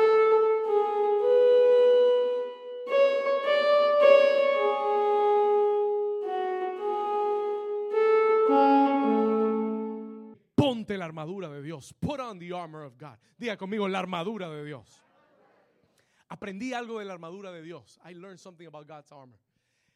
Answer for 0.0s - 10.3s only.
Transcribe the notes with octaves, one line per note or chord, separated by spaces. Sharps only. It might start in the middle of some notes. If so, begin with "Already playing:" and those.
Already playing: A4
G#4
B4
C#5
D5
C#5
G#4
F#4
G#4
A4
C#4
A3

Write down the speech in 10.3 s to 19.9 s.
ponte la armadura de Dios. Put on the armor of God. Diga conmigo la armadura de Dios. Aprendí algo de la armadura de Dios. I learned something about God's armor.